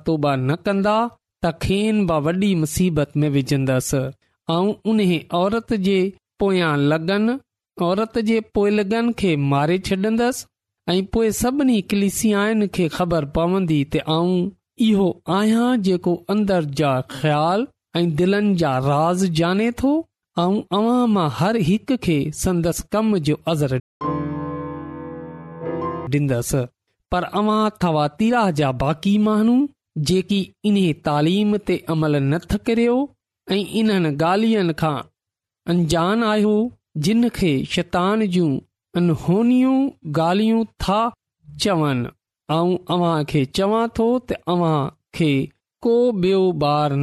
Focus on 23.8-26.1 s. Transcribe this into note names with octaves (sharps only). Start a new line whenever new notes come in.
E2 D3 C6
F2 C3 E3
C6